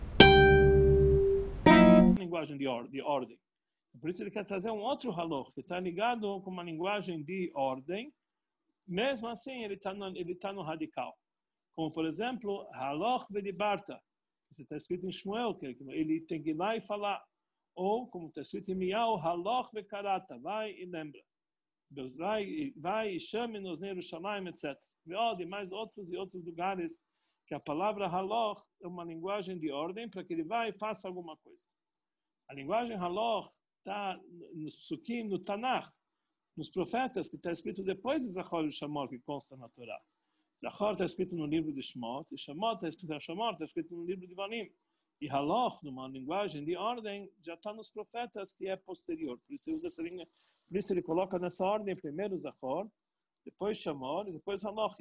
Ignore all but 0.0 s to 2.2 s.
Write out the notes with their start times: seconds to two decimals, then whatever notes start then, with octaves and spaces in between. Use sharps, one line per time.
0.20 C#2 D3 G3 G4 G5
1.66 F3 F#3 A#3 D#4 E4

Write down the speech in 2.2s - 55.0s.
linguagem de, or, de ordem. Por isso ele quer trazer um outro halach que está ligado com uma linguagem de ordem. Mesmo assim, ele está no, ele tá no radical. Como por exemplo, halach velibarta. Isso está escrito em Shmuel, que ele tem que ir lá e falar. Ou, como está escrito em Miau, halach vekarata. Vai e lembra. Vai, vai e chame-nos Jerusalém, etc. E mais outros e outros lugares que a palavra haloch é uma linguagem de ordem para que ele vá e faça alguma coisa. A linguagem haloch está nos psukim, no Tanakh, nos profetas, que está escrito depois de Zachor e Shamor, que consta na Torá. Zachor está escrito no livro de Shemot, e Shemot está escrito, Shemot está escrito no livro de Vanim. E Haloch, numa linguagem de ordem, já está nos profetas, que é posterior. Por isso ele usa essa linha, por isso ele coloca nessa ordem primeiro Zachor, depois Shamor e depois Haloch.